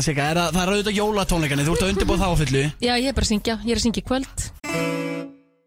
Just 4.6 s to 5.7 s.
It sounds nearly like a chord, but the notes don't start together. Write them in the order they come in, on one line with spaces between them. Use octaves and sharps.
D4 E4 E3 C#4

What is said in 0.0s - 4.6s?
sig? Er að, það er auðvitað jólatónleikani, þú ert að undirbúið það á fullu. Já, ég er bara að syngja, ég er að syngja í kvöld.